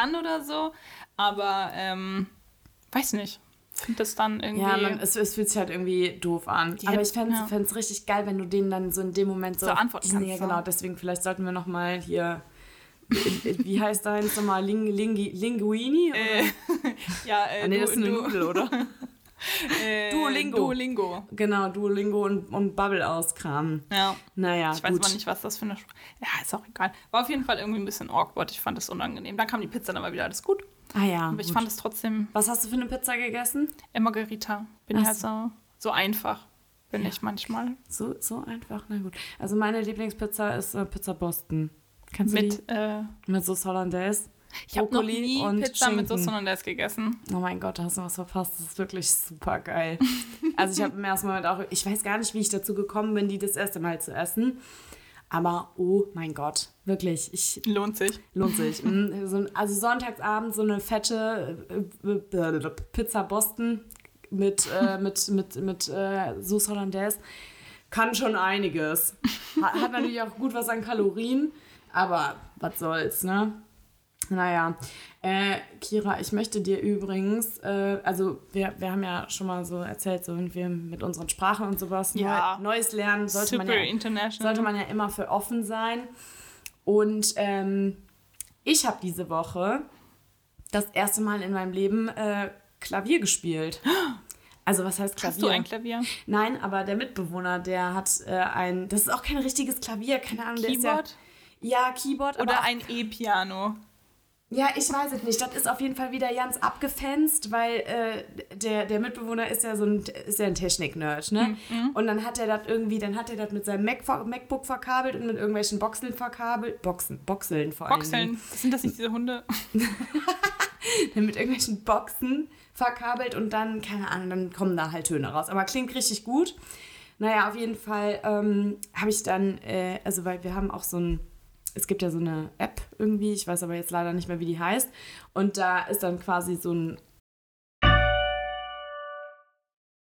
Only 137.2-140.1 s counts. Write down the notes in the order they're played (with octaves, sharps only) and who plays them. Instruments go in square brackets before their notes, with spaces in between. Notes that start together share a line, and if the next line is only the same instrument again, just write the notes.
[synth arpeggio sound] A1 D6 A6 [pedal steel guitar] D5 F#5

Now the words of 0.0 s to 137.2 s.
kann oder so. Aber, ähm, weiß nicht. Finde das dann irgendwie. Ja, man, es, es fühlt sich halt irgendwie doof an. Die Aber ich fände es ja. richtig geil, wenn du denen dann so in dem Moment so, So antworten Ja, kannst, genau, so. deswegen vielleicht sollten wir nochmal hier. Wie heißt deins nochmal? Ling, Lingi, Linguini? Äh, ja, äh, Ah, nee, das ist eine du, Nudel, oder? äh, Duolingo. Duolingo. genau, Duolingo und, und Bubble auskramen. Ja. Naja, Ich weiß gut. aber nicht, was das für eine. Sp ja, ist auch egal. War auf jeden Fall irgendwie ein bisschen awkward. Ich fand das unangenehm. Dann kam die Pizza, dann war wieder alles gut. Ah ja, Aber ich gut. fand es trotzdem Was hast du für eine Pizza gegessen? äh, Margarita. Bin Ach ich halt so, so einfach. bin ich manchmal. So, so einfach, na gut. Also meine Lieblingspizza ist äh, Pizza Boston. Kennst du Mit, äh, die? Mit Sauce Hollandaise. Ich habe noch nie Pizza mit Schinken. Soße Hollandaise gegessen. Oh mein Gott, da hast du was verpasst. Das ist wirklich super geil. Also ich habe im ersten Moment auch, ich weiß gar nicht, wie ich dazu gekommen bin, die das erste Mal zu essen. Aber oh mein Gott, wirklich, ich Lohnt sich. lohnt sich. Ein- also sonntagsabend so eine fette äh, äh, Pizza Boston mit, äh, mit, mit, mit äh, Sauce Hollandaise kann schon einiges. Hat, hat natürlich auch gut was an Kalorien, aber was soll's, ne? Naja, äh, Kira, ich möchte dir übrigens, äh, also wir, wir haben ja schon mal so erzählt, so wenn wir mit unseren Sprachen und sowas Ja. neu, Neues lernen, sollte Super man ja international. sollte man ja immer für offen sein. Und ähm, ich habe diese Woche das erste Mal in meinem Leben äh, Klavier gespielt. Also was heißt Klavier? Hast du ein Klavier? Nein, aber der Mitbewohner, der hat äh, ein, das ist auch kein richtiges Klavier, keine Ahnung, der Keyboard? ist ja, ja Keyboard, Oder ein E-Piano? Ja, ich weiß es nicht. Das ist auf jeden Fall wieder ganz abgefenst, weil äh, der, der Mitbewohner ist ja so ein, ist ja ein Technik-Nerd, ne? Und dann hat er das irgendwie, dann hat er das mit seinem Mac, MacBook verkabelt und mit irgendwelchen Boxeln verkabelt. Boxen, Boxeln vor allem. Boxeln. Sind das nicht diese Hunde? mit irgendwelchen Boxen verkabelt und dann, keine Ahnung, dann kommen da halt Töne raus. Aber klingt richtig gut. Naja, auf jeden Fall ähm, habe ich dann, äh, also weil wir haben auch so ein, es gibt ja so eine App irgendwie, ich weiß aber jetzt leider nicht mehr, wie die heißt. Und da ist dann quasi so ein